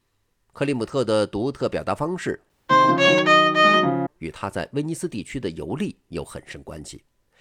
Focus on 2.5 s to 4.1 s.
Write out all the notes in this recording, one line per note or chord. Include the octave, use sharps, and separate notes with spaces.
C3 D#3 C5
D#3
C#3 F3
C#5
D#3 F#3
D#5
D#5
G#3
F#3
C#3 F3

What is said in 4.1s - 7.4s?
与他在威尼斯地区的游历有很深关系。